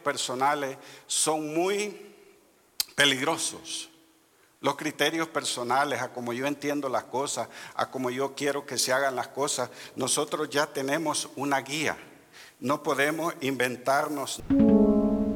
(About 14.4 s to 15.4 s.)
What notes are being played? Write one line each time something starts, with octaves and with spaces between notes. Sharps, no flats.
C#4
A3
G#3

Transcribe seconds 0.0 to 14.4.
personales son muy peligrosos. Los criterios personales, a como yo entiendo las cosas, a como yo quiero que se hagan las cosas, nosotros ya tenemos una guía. No podemos inventarnos